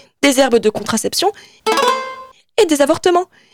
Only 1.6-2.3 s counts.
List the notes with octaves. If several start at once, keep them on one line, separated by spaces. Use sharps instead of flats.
A4
E4
C#5
B4
C5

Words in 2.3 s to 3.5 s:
et des avortements.